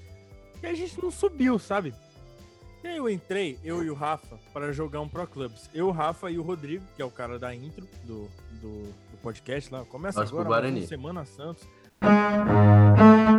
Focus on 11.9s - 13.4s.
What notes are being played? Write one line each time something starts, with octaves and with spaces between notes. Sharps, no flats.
G#3
G#2
A3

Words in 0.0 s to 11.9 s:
E a gente não subiu, sabe? E aí eu entrei, eu e o Rafa, para jogar um Pro Clubs. Eu, o Rafa e o Rodrigo, que é o cara da intro do, do, do podcast lá. Começa pro agora, Semana Santos,